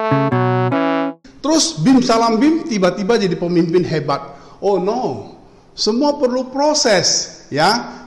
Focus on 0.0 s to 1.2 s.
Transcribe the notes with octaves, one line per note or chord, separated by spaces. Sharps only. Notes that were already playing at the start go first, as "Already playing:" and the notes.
Already playing: A3
C#3
B2 F#3
E3 C#4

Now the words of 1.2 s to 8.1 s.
terus bim salam bim tiba-tiba jadi pemimpin hebat oh no semua perlu proses, ya.